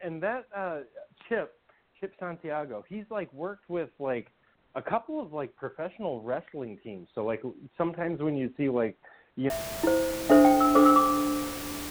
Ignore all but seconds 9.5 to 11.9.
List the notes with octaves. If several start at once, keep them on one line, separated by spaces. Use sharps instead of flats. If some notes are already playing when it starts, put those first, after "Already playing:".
Already playing: E5
E4 C5
D4 A4 C5 E5
G5
E6
D4 A4 C5 D6
E6
D6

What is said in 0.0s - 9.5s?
and that uh, Chip Chip Santiago. He's like worked with like a couple of like professional wrestling teams. So like sometimes when you see like you